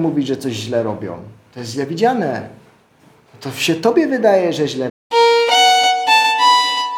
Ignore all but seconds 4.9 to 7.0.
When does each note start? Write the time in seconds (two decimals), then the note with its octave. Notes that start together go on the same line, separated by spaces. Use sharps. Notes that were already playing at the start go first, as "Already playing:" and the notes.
5.12 A#4
5.50 F#5
6.08 A5
6.39 B5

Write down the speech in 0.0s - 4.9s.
mówić, że coś źle robią. To jest źle widziane. To się tobie wydaje, że źle.